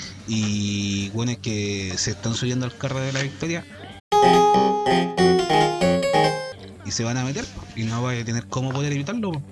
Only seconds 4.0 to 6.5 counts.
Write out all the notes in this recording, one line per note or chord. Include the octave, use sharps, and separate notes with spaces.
G#4
C3 F3
G#4
C2
C3 F3
F2 F#4
F4
D#3 G#3
F4
F2 C#5
C#5
D#3 G#3
C5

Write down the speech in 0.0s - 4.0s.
y buenos que se están subiendo al carro de la victoria